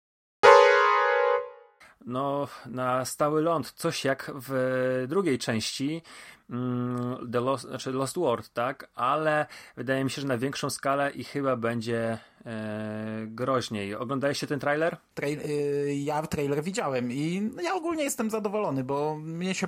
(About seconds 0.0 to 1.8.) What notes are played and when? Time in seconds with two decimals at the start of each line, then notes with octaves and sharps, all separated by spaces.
0.43 G#4 A#4 B4 C#5 A5 C6